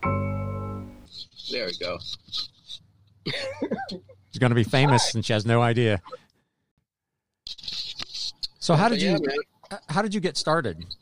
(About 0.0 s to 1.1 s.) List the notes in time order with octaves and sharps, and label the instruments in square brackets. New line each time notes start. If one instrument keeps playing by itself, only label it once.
[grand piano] G1 C#5 C6 E6 C#7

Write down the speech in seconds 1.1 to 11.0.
There we go. She's to be famous and she has no idea. So how did yeah, you how did you get started